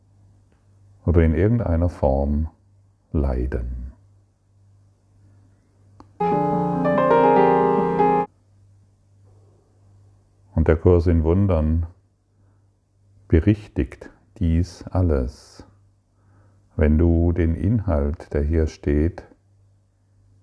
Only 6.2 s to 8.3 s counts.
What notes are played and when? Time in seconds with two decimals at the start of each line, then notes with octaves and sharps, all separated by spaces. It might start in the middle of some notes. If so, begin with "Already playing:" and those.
Already playing: F2 G#4
6.31 D3
6.52 F2
6.73 C4
6.85 D5
6.94 F2 C5
7.10 C4 A#4
7.23 G#4
7.36 F2 G4
7.57 G#3
7.78 F2
7.99 C4 G#4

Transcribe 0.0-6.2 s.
oder in irgendeiner Form leiden.